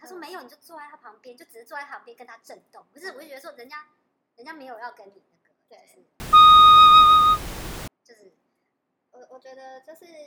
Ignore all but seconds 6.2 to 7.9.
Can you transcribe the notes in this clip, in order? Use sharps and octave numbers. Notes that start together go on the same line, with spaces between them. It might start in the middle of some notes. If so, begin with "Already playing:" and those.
D#6